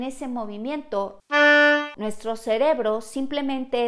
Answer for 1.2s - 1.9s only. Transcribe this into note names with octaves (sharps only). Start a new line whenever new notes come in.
D4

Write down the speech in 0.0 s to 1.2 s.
ese movimiento,